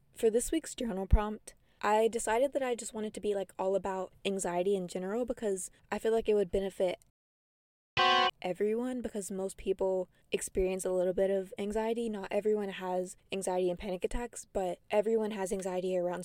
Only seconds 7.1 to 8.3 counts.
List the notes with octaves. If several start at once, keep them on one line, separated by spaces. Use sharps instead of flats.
F#4 B4 C5 F#5 G5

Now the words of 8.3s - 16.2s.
everyone because most people experience a little bit of anxiety. Not everyone has anxiety and panic attacks, but everyone has anxiety around